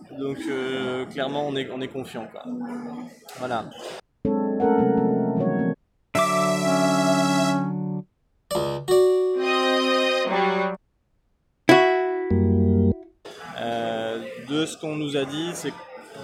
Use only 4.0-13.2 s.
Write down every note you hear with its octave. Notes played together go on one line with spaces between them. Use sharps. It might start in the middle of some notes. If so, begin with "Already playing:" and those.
F#3 G#3 C4 D4 A4 C#5
A3 C#4 A4 A#4 F#5
C3 F#3 G#3 A3 B3 C4
F3 A3 B3 C4
D#3 E3 F#3 G3 F#4 C#5
F3 A#3 C4
D3 F#3 E5 D6
C#4
C#2 D5
F#4 D5
C4 D#5
F#3 G3
E4 F#4
F#2 G3 A#3